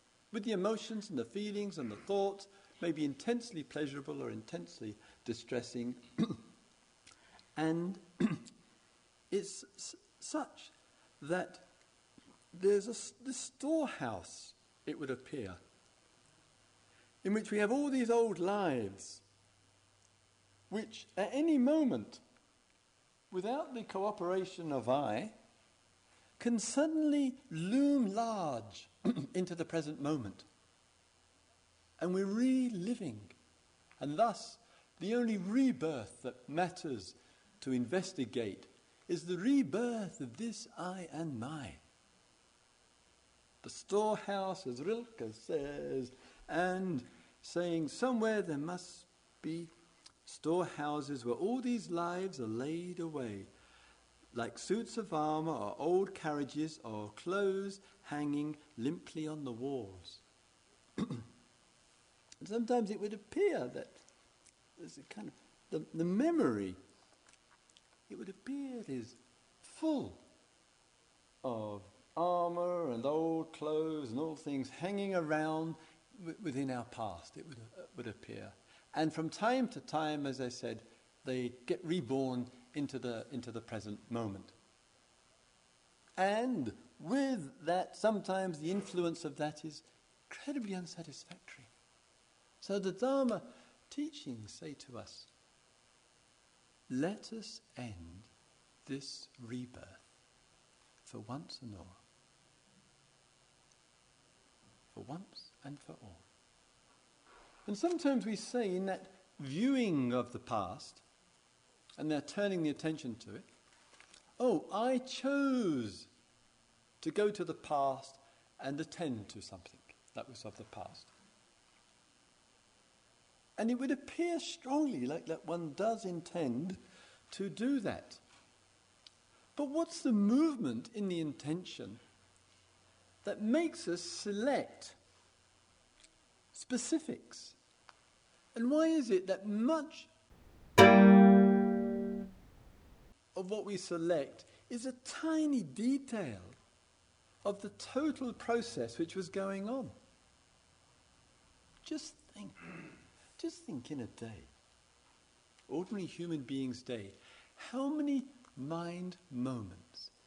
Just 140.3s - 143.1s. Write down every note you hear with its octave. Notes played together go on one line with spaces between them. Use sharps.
G3 A#3 E4